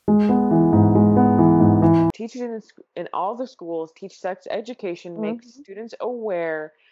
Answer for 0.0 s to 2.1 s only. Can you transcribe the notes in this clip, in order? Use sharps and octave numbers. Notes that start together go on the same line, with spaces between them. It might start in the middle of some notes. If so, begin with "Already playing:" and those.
G#3
B3
E3
G#2
G#3
B3
E3
G#2
E3